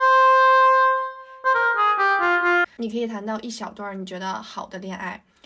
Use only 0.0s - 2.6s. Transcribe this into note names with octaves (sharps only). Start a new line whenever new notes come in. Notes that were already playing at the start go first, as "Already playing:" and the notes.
Already playing: C5
C5
A#4
G#4
G4
F4
F4